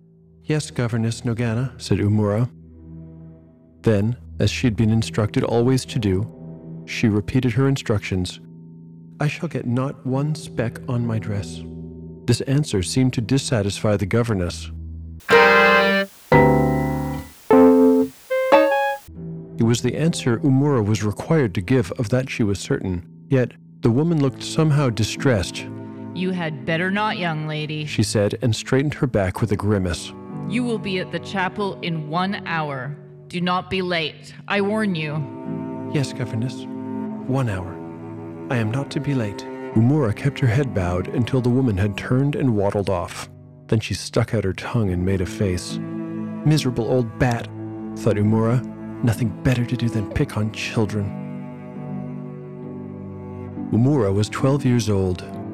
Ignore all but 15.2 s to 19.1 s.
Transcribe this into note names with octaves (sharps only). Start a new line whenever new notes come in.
F2 G3 G#4 A#4 C5
D2 C4 G4 B4 A#5 B6
C4 A4
C5
D#4 C#5 A5
G#5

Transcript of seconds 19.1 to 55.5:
It was the answer Umura was required to give, of that she was certain. Yet, the woman looked somehow distressed, You had better not, young lady. she said, and straightened her back with a grimace. You will be at the chapel in one hour. Do not be late. I warn you. Yes, governess. One hour. I am not to be late. Umura kept her head bowed until the woman had turned and waddled off. Then she stuck out her tongue and made a face. Miserable old bat, thought Umura. Nothing better to do than pick on children. Umura was 12 years old.